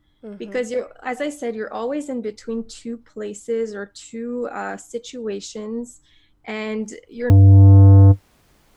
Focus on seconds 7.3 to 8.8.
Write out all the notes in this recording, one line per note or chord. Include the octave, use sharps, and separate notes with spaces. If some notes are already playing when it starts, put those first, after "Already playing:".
Already playing: G2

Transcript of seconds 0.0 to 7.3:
mm-hmm. because you're as i said you're always in between two places or two uh, situations and you're